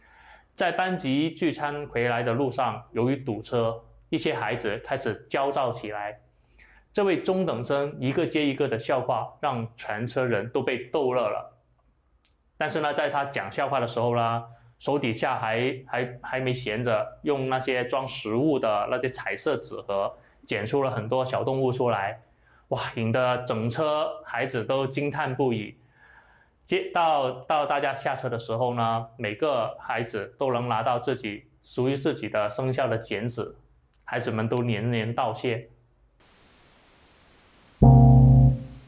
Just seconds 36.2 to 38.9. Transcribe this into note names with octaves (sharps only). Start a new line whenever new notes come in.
A#1 C3 A#3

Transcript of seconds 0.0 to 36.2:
在班级聚餐回来的路上，由于堵车，一些孩子开始焦躁起来。这位中等生一个接一个的笑话，让全车人都被逗乐了。但是呢，在他讲笑话的时候呢，手底下还还还没闲着，用那些装食物的那些彩色纸盒剪出了很多小动物出来，哇，引得整车孩子都惊叹不已。接到到大家下车的时候呢，每个孩子都能拿到自己属于自己的生肖的剪纸，孩子们都连连道谢。